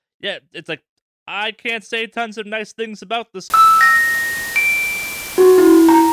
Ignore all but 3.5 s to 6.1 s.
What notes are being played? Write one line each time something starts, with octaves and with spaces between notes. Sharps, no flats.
E6
A#6
D7
F#4
E4
A#5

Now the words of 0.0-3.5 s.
yeah, it's like I can't say tons of nice things about this